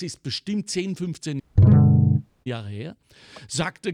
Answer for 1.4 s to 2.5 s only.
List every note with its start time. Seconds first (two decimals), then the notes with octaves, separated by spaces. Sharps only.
1.58 G2
1.62 B2
1.67 G#3
1.71 D3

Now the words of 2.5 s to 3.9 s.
Jahre her, sagte